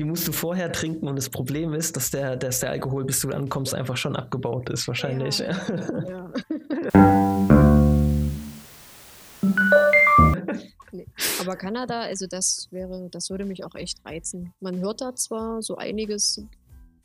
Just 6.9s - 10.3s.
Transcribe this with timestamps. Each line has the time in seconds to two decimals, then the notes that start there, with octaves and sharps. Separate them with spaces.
6.95 G2
7.50 D2
9.43 G3
9.57 F#6
9.72 D5
9.93 C7
10.07 D6
10.18 D#2